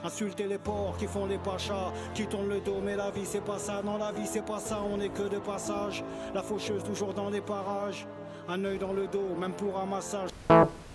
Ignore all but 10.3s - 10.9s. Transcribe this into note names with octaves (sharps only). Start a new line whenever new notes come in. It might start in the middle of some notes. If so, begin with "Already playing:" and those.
E3 A3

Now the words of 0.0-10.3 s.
Insulté les porcs qui font les pachas. Qui tournent le dos, mais la vie c'est pas ça. Non, la vie c'est pas ça, on est que de passage. La faucheuse toujours dans les parages. Un œil dans le dos, même pour un massage.